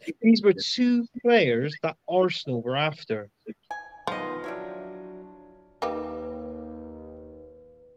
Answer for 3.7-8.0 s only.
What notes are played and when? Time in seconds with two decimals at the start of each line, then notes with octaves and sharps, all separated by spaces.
3.71 G#5
4.07 D#3 F3 B3 F4 B4 D#5
4.44 F#3 G3 D4 E4 C#5
5.82 D#2 A#3 D#4 G4 B4